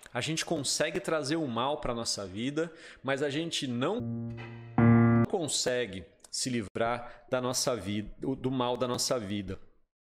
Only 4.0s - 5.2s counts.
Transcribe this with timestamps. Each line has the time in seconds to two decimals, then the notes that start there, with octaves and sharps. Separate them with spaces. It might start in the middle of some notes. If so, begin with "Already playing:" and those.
Already playing: A#2
4.78 A#2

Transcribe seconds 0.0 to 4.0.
a gente consegue trazer o mal para a nossa vida, mas a gente não